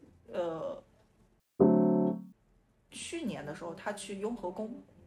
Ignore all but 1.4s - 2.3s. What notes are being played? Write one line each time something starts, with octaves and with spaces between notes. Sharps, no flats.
D3 F#3 A3 C4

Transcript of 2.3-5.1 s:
去年的时候，他去雍和宫